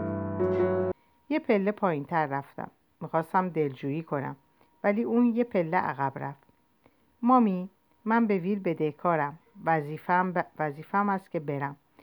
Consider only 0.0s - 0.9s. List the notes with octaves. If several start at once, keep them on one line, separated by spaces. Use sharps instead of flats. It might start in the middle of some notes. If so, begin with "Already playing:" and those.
Already playing: G2 E3 A3 E4
F#3
F#3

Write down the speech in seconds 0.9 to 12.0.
یه پله پایین تر رفتم. می‌خواستم دلجویی کنم ولی اون یه پله عقب رفت. مامی من به ویل بدهکارم وظیفم ب... وظیفم است که برم.